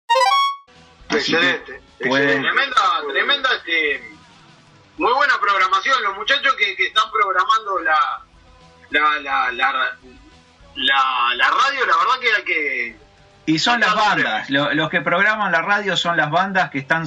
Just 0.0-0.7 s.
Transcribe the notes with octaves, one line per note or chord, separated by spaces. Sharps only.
A#5
C5
B5
G5
C#6